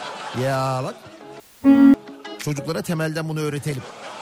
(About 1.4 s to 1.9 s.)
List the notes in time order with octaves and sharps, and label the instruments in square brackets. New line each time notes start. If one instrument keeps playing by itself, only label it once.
[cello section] A#3 C#4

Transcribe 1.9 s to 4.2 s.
çocuklara temelden bunu öğretelim.